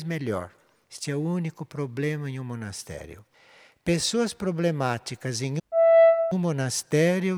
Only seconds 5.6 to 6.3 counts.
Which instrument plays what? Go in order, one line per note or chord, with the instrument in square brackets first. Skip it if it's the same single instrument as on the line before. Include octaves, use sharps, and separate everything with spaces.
[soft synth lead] E5